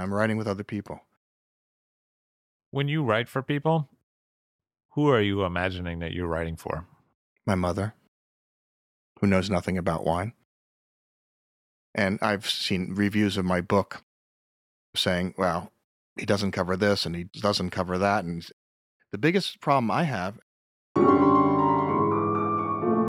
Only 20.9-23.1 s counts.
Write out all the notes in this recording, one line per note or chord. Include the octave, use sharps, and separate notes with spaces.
F#2 D3 G3 C#6
C6
B5
C6
A#5
B5
C6
G#2 E3 G#3 C#6
D6
D6
C#6
A#2 F3 A3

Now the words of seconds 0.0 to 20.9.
I'm writing with other people. When you write for people, who are you imagining that you're writing for? My mother, who knows nothing about wine. And I've seen reviews of my book saying, well, he doesn't cover this and he doesn't cover that. And the biggest problem I have